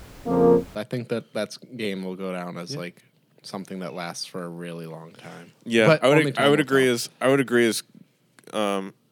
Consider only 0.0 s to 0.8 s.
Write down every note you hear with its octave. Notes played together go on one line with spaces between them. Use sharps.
F2 C#3 F3 A#3